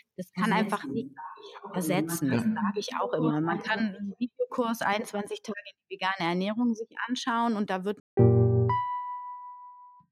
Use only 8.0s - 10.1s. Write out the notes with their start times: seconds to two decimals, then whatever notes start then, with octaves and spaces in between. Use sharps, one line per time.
8.17 F#2 A#2 G4
8.69 B5